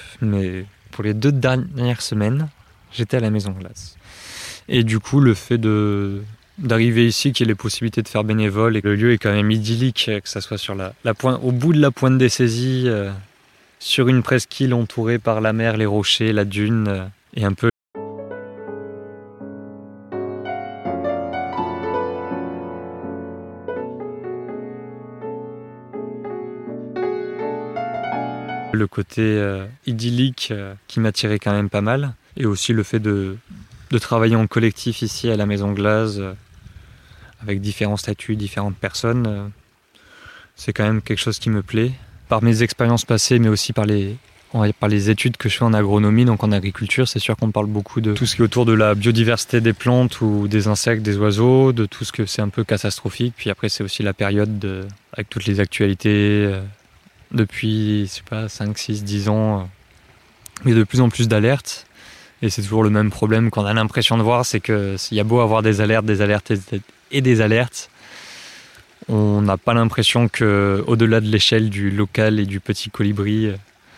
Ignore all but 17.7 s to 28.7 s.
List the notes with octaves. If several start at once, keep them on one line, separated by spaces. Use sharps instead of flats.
G#2 G#3 C#4 A4
C#5
B4
A4
G#2 G#3 C#4 G#4
G#2 G#3 C#4
G#2 G#3 C#4 F#4
F#5
F5
F#2 F3 A3 C#4 F5
D5
F5
F#5
B5
F#2 F3 A3 C#4 A5
A4
B4
F#2 F3 A3 C#4
F#2 F3 A3 C#4
B4
B2 A3 C#4 A4
G#4
F#4
B2 A3 C#4 G#4
B2 A3 C#4 A4
B2 A3 C#4 G#4
G#4
F#4
B2 A3 D4
F#4
G#4
B2 A3 D4 A4
F5
F5
F#5
B2 A3 D4 G#5
F#5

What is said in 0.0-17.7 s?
mais pour les deux dernières semaines, j'étais à la maison glace. Et du coup, le fait de d'arriver ici, qu'il y ait les possibilités de faire bénévole et que le lieu est quand même idyllique, que ça soit sur la, la pointe, au bout de la pointe des saisies, euh, sur une presqu'île entourée par la mer, les rochers, la dune, euh, et un peu